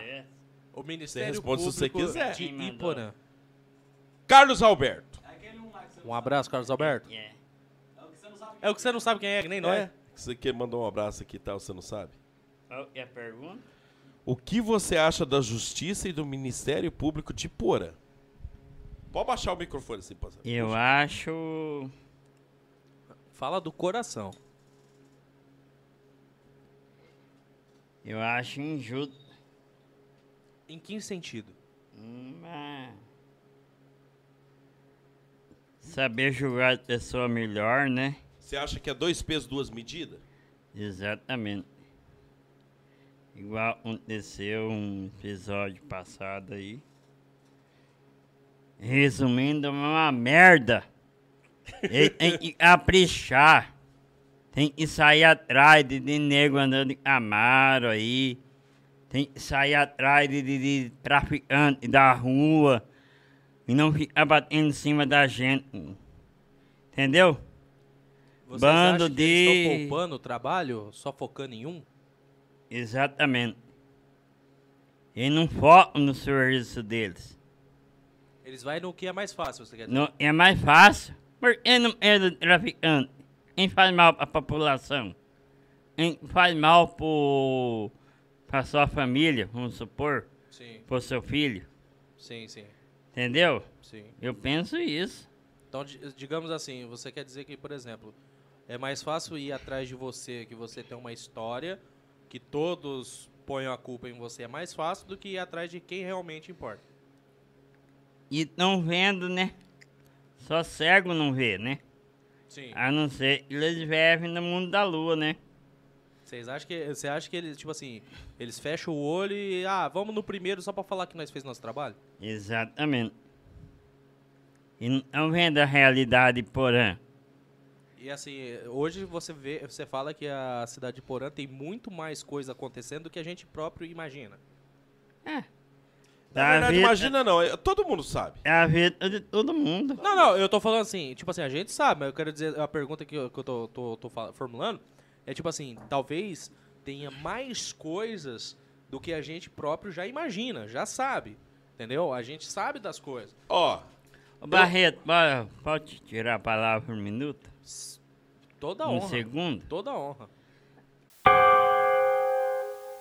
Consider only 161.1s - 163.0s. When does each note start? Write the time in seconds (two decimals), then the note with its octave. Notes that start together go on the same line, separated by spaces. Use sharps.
161.26 G#4 C5 F#5 G5 D6